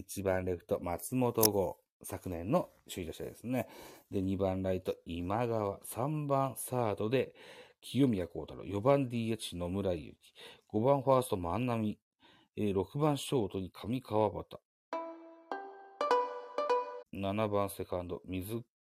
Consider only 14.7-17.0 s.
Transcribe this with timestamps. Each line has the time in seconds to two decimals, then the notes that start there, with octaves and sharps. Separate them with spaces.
14.93 E4
15.51 G4
16.01 D5
16.11 B4
16.58 D5
16.69 B4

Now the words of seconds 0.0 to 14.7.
1番レフト、松本剛。昨年の首位打者ですね。で、2番ライト、今川。3番サードで、清宮幸太郎。4番 DH、野村祐希。5番ファースト、万波。えー、6番ショートに上川端。